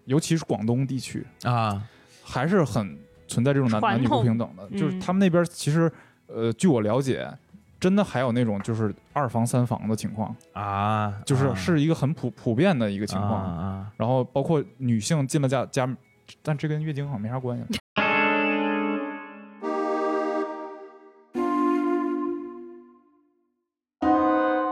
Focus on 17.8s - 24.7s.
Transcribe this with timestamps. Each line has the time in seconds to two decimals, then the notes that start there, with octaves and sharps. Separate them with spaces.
17.98 G#3 C#4 D4 G#4 A4
19.62 A#3 D#4 G4
21.35 B3 D4 F4
24.02 B3 D#4 C5 F#5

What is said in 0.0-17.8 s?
尤其是广东地区，啊，还是很存在这种男男女不平等的。嗯就是他们那边其实，呃，据我了解，真的还有那种就是二房三房的情况，啊，就是啊。是一个很普普遍的一个情况。啊。然后包括女性进了家家，但这跟月经好像没啥关系，